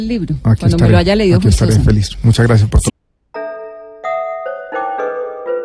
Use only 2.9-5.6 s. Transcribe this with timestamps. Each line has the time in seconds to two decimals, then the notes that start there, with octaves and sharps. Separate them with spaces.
3.34 D4 A4 E5 A#5
4.04 E5 F#5 D#6
4.46 C5 C#5
4.72 D#4 E4 A#4 C5 G5 D6
4.98 D4 G#4 A4 B4 D#5 C#6
5.46 F4 B4 C5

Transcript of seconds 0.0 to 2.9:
el libro. Mm. Aquí cuando me lo haya leído aquí estaré feliz. Muchas gracias por todo.